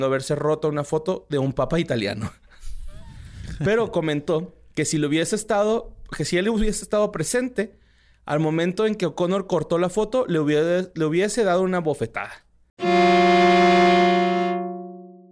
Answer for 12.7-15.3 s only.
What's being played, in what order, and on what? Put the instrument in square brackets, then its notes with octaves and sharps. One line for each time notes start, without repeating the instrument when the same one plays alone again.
[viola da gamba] F#3 F4